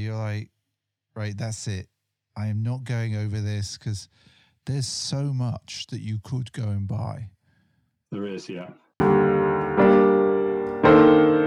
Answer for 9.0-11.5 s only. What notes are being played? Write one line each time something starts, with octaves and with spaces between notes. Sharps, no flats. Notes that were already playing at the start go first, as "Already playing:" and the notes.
Already playing: D#2 D3 G3
G3 A#3 D4
D#3 A#3 D4 A4 C5